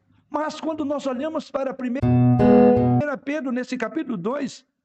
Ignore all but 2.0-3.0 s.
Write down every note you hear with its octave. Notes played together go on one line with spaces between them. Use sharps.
B2
G#3 B3
B2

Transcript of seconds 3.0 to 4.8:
Pedro, nesse capítulo 2,